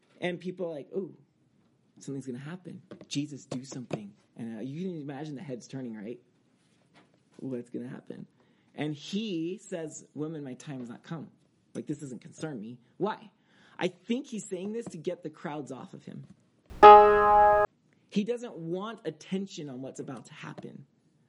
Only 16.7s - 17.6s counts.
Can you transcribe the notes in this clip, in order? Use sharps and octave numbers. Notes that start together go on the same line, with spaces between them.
G#3 G#4 E6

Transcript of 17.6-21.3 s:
He doesn't want attention on what's about to happen.